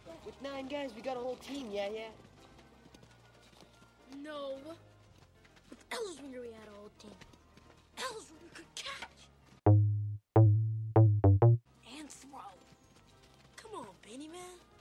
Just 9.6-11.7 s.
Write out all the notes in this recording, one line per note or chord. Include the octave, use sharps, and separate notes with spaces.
G#2
A2
G#2
A2
A2
G#2
G2
A#2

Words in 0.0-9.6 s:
With nine guys, we got a whole team, yeah, yeah. No. With Ellswinger, we had a whole team. Ellswinger could catch